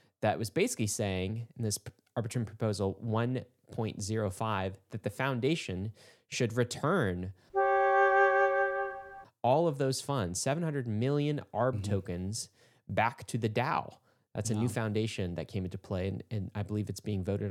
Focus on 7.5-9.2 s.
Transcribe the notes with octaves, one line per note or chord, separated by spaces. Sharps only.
G4 C#5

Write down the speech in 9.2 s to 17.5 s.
all of those funds, 700 million ARB tokens, back to the DAO. That's a new foundation that came into play, and, and I believe it's being voted